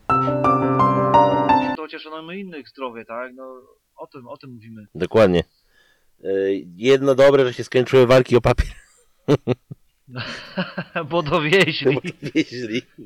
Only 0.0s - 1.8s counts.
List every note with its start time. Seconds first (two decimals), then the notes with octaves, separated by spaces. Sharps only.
0.10 C3 E6
0.27 D4
0.44 C3 D6
0.62 C3
0.79 G3 C6
0.97 G3
1.14 D4 A#5
1.31 D4
1.49 C4 A5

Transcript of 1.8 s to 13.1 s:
to chociaż szanujemy innych zdrowie, tak? No o tym, o tym mówimy. Dokładnie. Yy, Jedno dobre, że się skończyły walki o papier. bo dowieźli. Bo to wieźli.